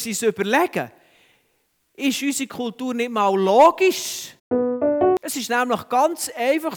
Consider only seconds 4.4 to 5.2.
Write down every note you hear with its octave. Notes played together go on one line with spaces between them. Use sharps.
B3
D4
F#4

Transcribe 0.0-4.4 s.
es uns überlegen, ist unsere Kultur nicht mal logisch.